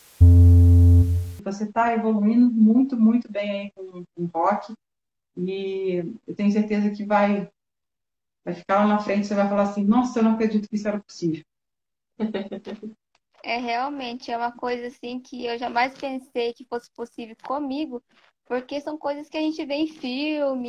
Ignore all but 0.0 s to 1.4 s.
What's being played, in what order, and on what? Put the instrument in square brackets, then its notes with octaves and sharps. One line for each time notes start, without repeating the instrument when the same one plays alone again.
[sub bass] F2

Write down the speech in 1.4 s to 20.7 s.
você está evoluindo muito, muito bem aí com, com o rock. E eu tenho certeza que vai, vai ficar lá na frente, você vai falar assim, nossa, eu não acredito que isso era possível. É realmente é uma coisa assim que eu jamais pensei que fosse possível comigo, porque são coisas que a gente vê em filme,